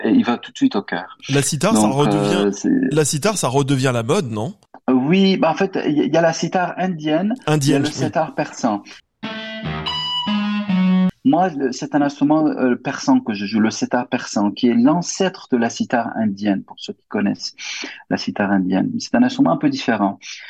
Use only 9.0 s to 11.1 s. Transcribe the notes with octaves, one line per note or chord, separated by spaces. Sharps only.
A3
D#2
B5
G#3
F#3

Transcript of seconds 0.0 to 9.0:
et il va tout de suite au cœur. La sitar, ça redevient. la sitar, ça redevient la mode, non? Oui, bah en fait, il y a la sitar indienne, indienne le sitar persan.